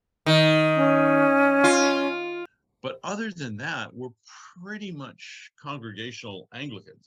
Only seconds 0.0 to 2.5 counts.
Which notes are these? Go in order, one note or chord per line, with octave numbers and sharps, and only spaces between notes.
D#3
C#4
F4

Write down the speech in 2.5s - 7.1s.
But other than that, we're pretty much congregational Anglicans.